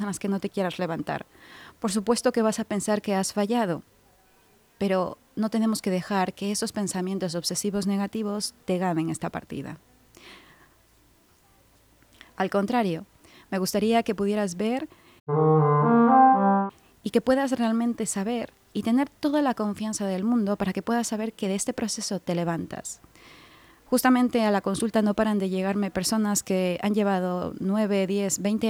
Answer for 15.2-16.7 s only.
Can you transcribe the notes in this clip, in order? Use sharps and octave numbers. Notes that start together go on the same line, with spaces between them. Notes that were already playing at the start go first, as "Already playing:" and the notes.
D3
D#3
D3
A#3
C4
G3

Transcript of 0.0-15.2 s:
en las que no te quieras levantar, por supuesto que vas a pensar que has fallado, pero no tenemos que dejar que esos pensamientos obsesivos negativos te ganen esta partida. Al contrario, me gustaría que pudieras ver